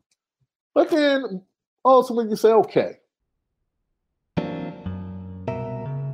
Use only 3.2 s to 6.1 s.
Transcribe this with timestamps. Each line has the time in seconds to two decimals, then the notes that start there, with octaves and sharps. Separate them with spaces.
4.37 E3 F#3 A#3 C4 D4
4.86 F#2
5.48 C2 B2 A#4 E5
5.86 C#3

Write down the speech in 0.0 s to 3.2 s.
But then ultimately you say, okay,